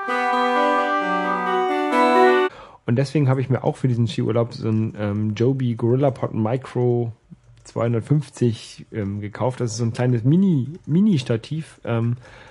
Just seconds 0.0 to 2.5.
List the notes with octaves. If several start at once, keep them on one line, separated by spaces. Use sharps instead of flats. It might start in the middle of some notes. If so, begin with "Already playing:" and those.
Already playing: G4
B3
B3
D4
D4
F#3
B3
F#4
D4
B3 E4
F#4
D4